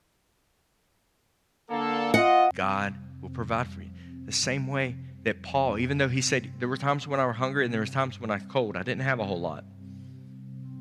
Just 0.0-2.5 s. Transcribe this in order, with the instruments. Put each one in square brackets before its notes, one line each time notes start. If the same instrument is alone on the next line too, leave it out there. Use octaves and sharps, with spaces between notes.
[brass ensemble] D3 A#3 A4
[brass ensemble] F4 D#5 [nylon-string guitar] F#5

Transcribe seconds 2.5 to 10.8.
God will provide for you. The same way that Paul, even though he said there were times when I was hungry and there was times when I was cold, I didn't have a whole lot.